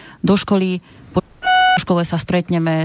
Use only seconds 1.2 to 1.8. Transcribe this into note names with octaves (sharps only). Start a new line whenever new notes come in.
F#5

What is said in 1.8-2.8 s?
škole sa stretneme